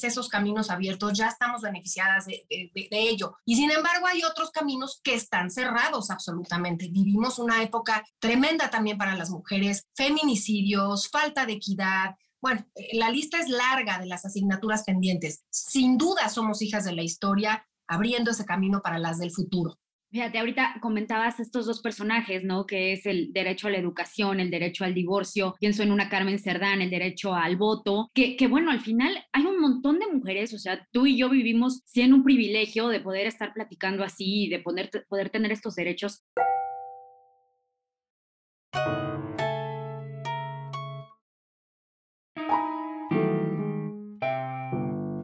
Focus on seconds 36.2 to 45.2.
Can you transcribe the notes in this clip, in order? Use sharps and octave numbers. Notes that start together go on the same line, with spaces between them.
B4 F5 G5
C#3 D#5 F#5 C#6 F#7
G1 A2 D#3
C#3 A3 A4 E5 G#5 A5
A#4
C#6
D#4 E4
G#5 A#5 B5
D#3 E3 F#3 G3 A3 G4
G#3
C3 E5 G5
G1